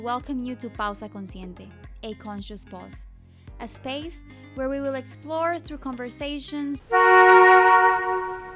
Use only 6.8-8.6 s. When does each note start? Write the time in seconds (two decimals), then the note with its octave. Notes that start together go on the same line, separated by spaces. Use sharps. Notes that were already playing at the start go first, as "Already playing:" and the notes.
6.90 F#4 A#4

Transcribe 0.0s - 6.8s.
welcome you to Pausa Consciente, a conscious pause, a space where we will explore through conversations,